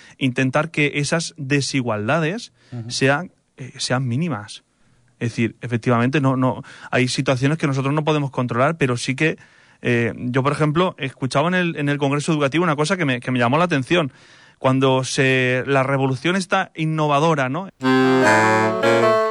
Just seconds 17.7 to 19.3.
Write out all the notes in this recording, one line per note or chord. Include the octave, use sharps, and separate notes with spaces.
C3
F3
A2 D#4
F#3
A3
A#2 C#4
A3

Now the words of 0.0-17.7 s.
intentar que esas desigualdades sean, eh, sean mínimas. Es decir, efectivamente, no, no, hay situaciones que nosotros no podemos controlar, pero sí que eh, yo, por ejemplo, escuchaba en el, en el Congreso Educativo una cosa que me, que me llamó la atención cuando se, la revolución está innovadora, ¿no?